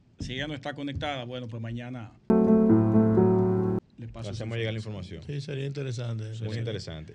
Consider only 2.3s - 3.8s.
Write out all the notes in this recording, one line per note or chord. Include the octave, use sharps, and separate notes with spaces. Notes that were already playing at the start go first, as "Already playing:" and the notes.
Already playing: F#3 A3 C4
A3
A2
A3
F#3